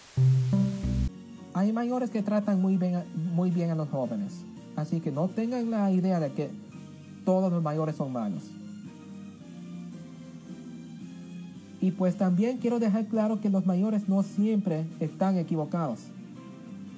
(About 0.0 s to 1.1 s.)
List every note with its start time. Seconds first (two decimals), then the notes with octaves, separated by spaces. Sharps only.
0.17 C3
0.53 G3
0.83 B1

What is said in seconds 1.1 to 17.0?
hay mayores que tratan muy bien, muy bien a los jóvenes. Así que no tengan la idea de que todos los mayores son malos. Y pues también quiero dejar claro que los mayores no siempre están equivocados.